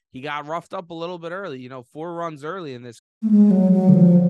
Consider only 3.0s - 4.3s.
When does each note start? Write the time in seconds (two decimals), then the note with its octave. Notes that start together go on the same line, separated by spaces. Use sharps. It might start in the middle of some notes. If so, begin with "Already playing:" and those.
3.22 A3
3.31 G#3
3.51 F#3
3.72 F#3
3.89 D3
3.94 F3